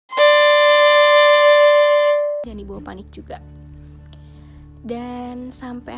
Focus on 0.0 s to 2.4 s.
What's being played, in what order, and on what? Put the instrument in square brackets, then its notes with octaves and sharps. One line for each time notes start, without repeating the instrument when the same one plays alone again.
[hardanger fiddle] D5 C6